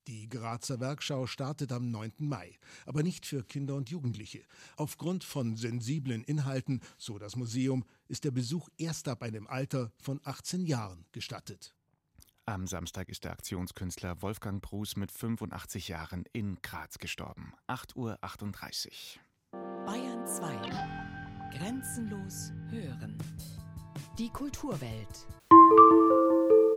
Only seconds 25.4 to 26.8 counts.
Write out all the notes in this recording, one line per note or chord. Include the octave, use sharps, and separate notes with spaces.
E4 C6
A4
D6
E4
C5
E4
A4